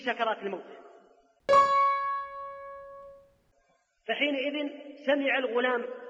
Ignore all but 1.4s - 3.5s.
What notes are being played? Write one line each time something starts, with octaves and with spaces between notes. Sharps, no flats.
C#5 C#6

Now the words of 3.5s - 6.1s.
فحينئذ سمع الغلام